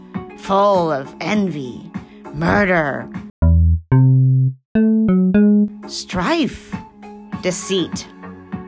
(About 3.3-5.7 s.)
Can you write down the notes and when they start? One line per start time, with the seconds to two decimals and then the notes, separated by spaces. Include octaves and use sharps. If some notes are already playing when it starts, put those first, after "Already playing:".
3.42 E2
3.92 C3
4.75 A3
5.09 F#3
5.34 G#3